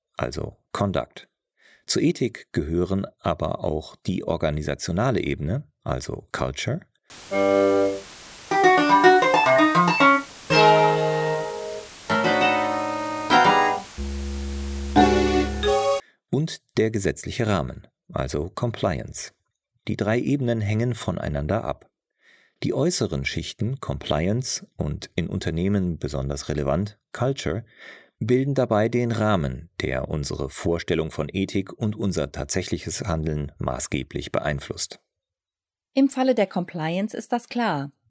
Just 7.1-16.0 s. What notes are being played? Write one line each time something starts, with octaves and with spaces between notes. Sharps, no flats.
G2 G3
G4
F#4
D4
G3
F#4
C5
A5
C3
D#4
F3
A5
C#4
D#3 G#3 A#4 C5
A2 A3 A#4
D4 D#4 F4 F#4 C5 B5
A4 D#5 F#5
B3 E4 F#4 F5 G5 A#5 G6
G3 D#4 G#4 F5 A#5
C#2
G#2 D4 F#4 G4 A4 F#5
G#4 C#5 G5 D#6